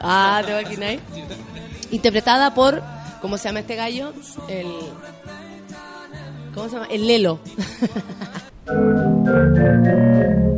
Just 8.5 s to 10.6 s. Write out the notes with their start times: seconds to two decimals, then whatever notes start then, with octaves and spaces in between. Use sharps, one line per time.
8.69 F#2 D#3 G#3 B3 A4 B4
8.98 C3 E3 G#3 B3
9.27 D#2 D3 F3 A#4 C5
9.56 A#2 F3 A#3 C5 D5
9.85 B2 G3 A#3 C#5 D#5
10.15 D2 C#3 F3 G#3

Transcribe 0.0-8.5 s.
Ah, ¿te imagináis? Interpretada por, ¿cómo se llama este gallo? El... ¿Cómo se llama? El Lelo.